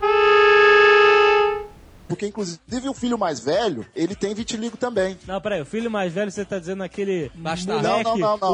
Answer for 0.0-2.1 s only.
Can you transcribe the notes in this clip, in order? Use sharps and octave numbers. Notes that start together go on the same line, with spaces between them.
G#4 A4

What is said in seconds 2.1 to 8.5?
Porque, inclusive, o filho mais velho, ele tem vitiligo também. Não, peraí, o filho mais velho, você tá dizendo aquele Bastardo. Não, moleque, não, não, não, o não.